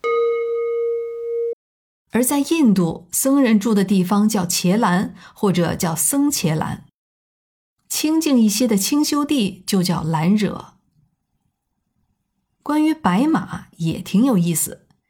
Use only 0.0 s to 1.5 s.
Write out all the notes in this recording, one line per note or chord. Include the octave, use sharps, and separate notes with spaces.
A#4